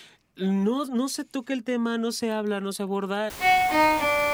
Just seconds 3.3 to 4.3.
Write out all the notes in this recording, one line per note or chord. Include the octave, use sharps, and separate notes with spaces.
F#4
D#4
D4